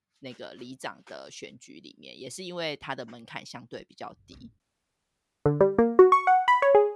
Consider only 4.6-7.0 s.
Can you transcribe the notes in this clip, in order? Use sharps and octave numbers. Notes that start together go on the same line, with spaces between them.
D3
G3
A#3
F#4
C#6
F#5
B5
C#5
G#4